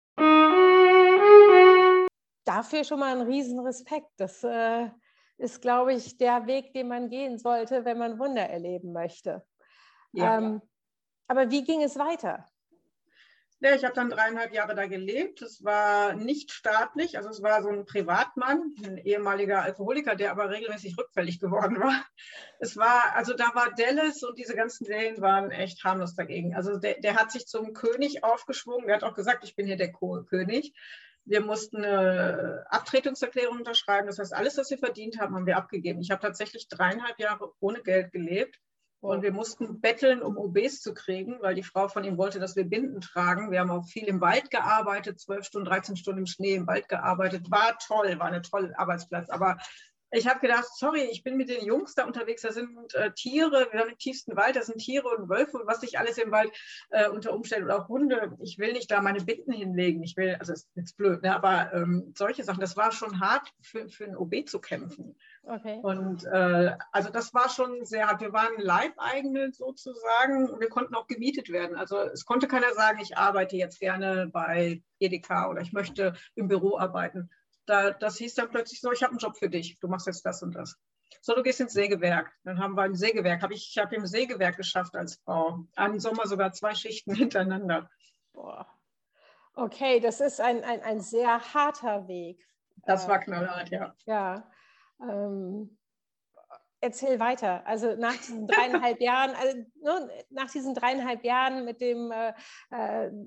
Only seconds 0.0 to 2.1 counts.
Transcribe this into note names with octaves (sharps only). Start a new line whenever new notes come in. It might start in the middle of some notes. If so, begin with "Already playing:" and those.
D#4
F#4
G#4
F#4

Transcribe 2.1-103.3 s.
dafür schon mal ein Riesenrespekt. Das, äh, ist, glaube ich, der Weg, den man gehen sollte, wenn man Wunder erleben möchte. Ja. Ähm, aber wie ging es weiter? Ja, ich habe dann dreieinhalb Jahre da gelebt. Es war nicht staatlich, also es war so ein Privatmann, ein ehemaliger Alkoholiker, der aber regelmäßig rückfällig geworden war. Es war, also da war Dallas und diese ganzen Serien waren echt harmlos dagegen. Also der, der hat sich zum König aufgeschwungen. Der hat auch gesagt, ich bin hier der König. Wir mussten eine Abtretungserklärung unterschreiben. Das heißt, alles, was wir verdient haben, haben wir abgegeben. Ich habe tatsächlich dreieinhalb Jahre ohne Geld gelebt. Und wir mussten betteln, um OBs zu kriegen, weil die Frau von ihm wollte, dass wir Binden tragen. Wir haben auch viel im Wald gearbeitet, zwölf Stunden, 13 Stunden im Schnee im Wald gearbeitet. War toll, war ein toller Arbeitsplatz. Aber ich habe gedacht, sorry, ich bin mit den Jungs da unterwegs, da sind äh, Tiere, wir haben im tiefsten Wald, da sind Tiere und Wölfe und was nicht alles im Wald äh, unter Umständen oder auch Hunde. Ich will nicht da meine Bitten hinlegen. Ich will, also ist jetzt blöd, ne? aber ähm, solche Sachen, das war schon hart für, für ein OB zu kämpfen. Okay. Und äh, also das war schon sehr hart. Wir waren Leibeigene sozusagen und wir konnten auch gemietet werden. Also es konnte keiner sagen, ich arbeite jetzt gerne bei Edeka oder ich möchte im Büro arbeiten da, das hieß dann plötzlich so, ich habe einen Job für dich, du machst jetzt das und das. So, du gehst ins Sägewerk. Dann haben wir ein Sägewerk. Hab ich ich habe im Sägewerk geschafft als Frau. Einen Sommer sogar zwei Schichten hintereinander. Boah. Okay, das ist ein, ein, ein sehr harter Weg. Das war knallhart, ja. Ja. Ähm, erzähl weiter. Also nach diesen dreieinhalb Jahren, also ne, nach diesen dreieinhalb Jahren mit dem äh, äh